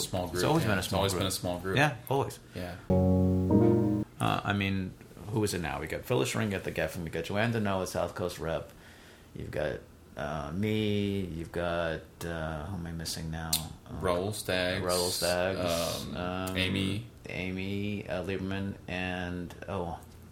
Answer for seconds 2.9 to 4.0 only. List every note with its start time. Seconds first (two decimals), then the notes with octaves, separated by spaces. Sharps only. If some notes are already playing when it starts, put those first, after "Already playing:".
Already playing: F#2 C#3 F#3 C#4
3.50 A#2 G#3 D#4
3.61 F4
3.72 D#4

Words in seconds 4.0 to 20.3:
Uh, I mean, who is it now? We got Phyllis Schuringa at the Geffen. We got Joanne DeNaut at South Coast Rep. You've got uh, me. You've got uh, who am I missing now? Um, Raul Staggs. Raul Staggs. Um, um, Amy. Amy uh, Lieberman, and oh,